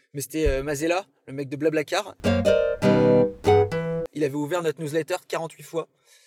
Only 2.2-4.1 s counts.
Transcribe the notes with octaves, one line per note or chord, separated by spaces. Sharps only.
F#2 A#3 C5 C#5 F5
A#4 C5 D5 D#5
B2 D#3 G3 B3 C#4
E2 G2 G#4 F#5
E3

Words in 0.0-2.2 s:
mais c'était euh, Mazella, le mec de Blablacar.